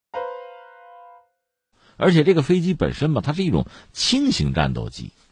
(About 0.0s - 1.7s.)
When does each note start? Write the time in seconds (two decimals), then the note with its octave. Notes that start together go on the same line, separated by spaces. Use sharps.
0.14 B4 C5 F5 A#5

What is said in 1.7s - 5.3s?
而且这个飞机本身吧，它是一种轻型战斗机，